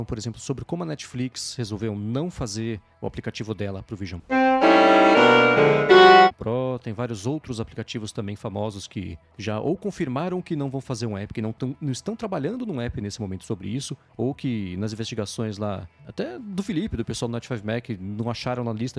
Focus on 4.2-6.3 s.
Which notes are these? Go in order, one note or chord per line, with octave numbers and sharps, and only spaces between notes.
C4
G3 A3 C#4 D#4 E4
B2 A#3 D4 A#4
A2 D3 F3 G#3
F3 G3 F#4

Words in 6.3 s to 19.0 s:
Pro. Tem vários outros aplicativos também famosos que já ou confirmaram que não vão fazer um app, que não, tão, não estão trabalhando num app nesse momento sobre isso, ou que nas investigações lá, até do Felipe, do pessoal do Notify Mac, não acharam na lista